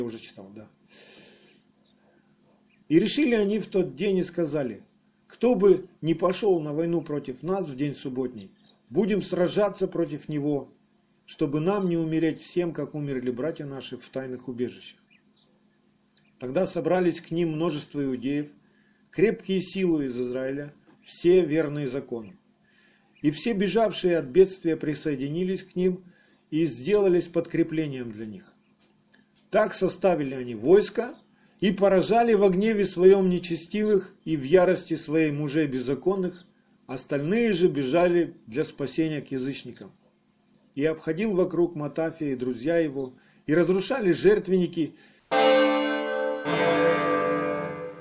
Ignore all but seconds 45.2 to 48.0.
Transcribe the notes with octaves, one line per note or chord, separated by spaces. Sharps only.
A3 C4 D4
E2 G2 D3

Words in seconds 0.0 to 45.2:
уже читал, да. И решили они в тот день и сказали, кто бы не пошел на войну против нас в день субботний, будем сражаться против него, чтобы нам не умереть всем, как умерли братья наши в тайных убежищах. Тогда собрались к ним множество иудеев, крепкие силы из Израиля, все верные закону. И все бежавшие от бедствия присоединились к ним и сделались подкреплением для них. Так составили они войско и поражали в гневе своем нечестивых и в ярости своей мужей беззаконных, остальные же бежали для спасения к язычникам. И обходил вокруг Матафия и друзья его, и разрушали жертвенники,